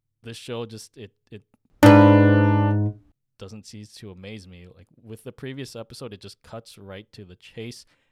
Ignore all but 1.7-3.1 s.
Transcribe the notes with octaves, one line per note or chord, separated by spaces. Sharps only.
G#2 D4 B4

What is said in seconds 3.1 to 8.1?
doesn't cease to amaze me. Like with the previous episode, it just cuts right to the chase,